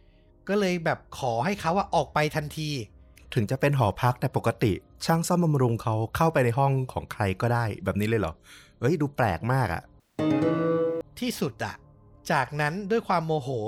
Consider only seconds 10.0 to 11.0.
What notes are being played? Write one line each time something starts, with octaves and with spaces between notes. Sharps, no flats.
D#3
C#3
E3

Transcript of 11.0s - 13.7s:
ที่สุดอะจากนั้นด้วยความโมโห